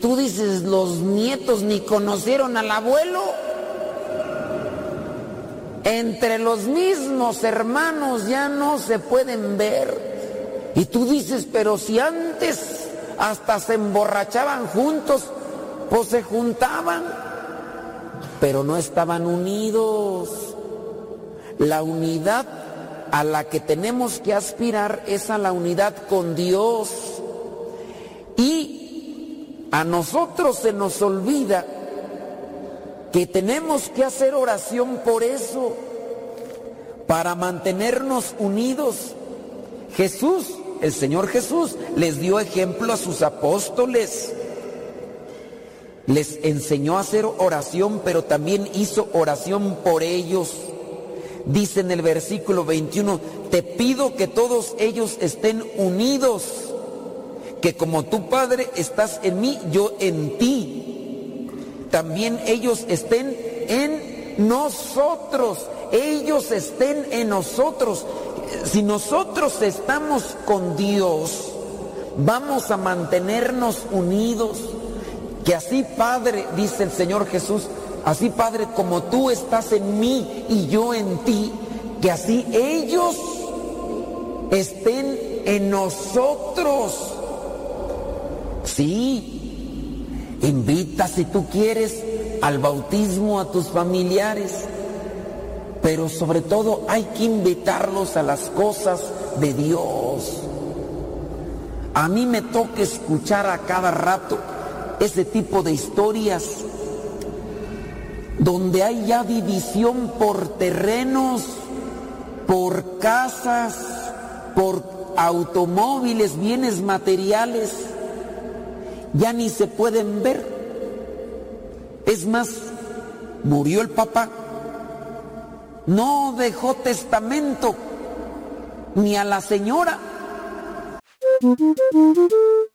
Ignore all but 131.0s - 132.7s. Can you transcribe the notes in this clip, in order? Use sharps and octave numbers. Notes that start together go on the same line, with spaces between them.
C5
B3
D#4
C5
D#4
F4
A4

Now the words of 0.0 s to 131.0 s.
tú dices, los nietos ni conocieron al abuelo. Entre los mismos hermanos ya no se pueden ver. Y tú dices, pero si antes hasta se emborrachaban juntos, pues se juntaban, pero no estaban unidos. La unidad a la que tenemos que aspirar es a la unidad con Dios. Y a nosotros se nos olvida que tenemos que hacer oración por eso, para mantenernos unidos. Jesús, el Señor Jesús, les dio ejemplo a sus apóstoles. Les enseñó a hacer oración, pero también hizo oración por ellos. Dice en el versículo 21, te pido que todos ellos estén unidos que como tu Padre estás en mí, yo en ti. También ellos estén en nosotros, ellos estén en nosotros. Si nosotros estamos con Dios, vamos a mantenernos unidos. Que así, Padre, dice el Señor Jesús, así, Padre, como tú estás en mí y yo en ti, que así ellos estén en nosotros. Sí, invita si tú quieres al bautismo a tus familiares, pero sobre todo hay que invitarlos a las cosas de Dios. A mí me toca escuchar a cada rato ese tipo de historias donde hay ya división por terrenos, por casas, por automóviles, bienes materiales, ya ni se pueden ver. Es más, murió el papá, no dejó testamento ni a la señora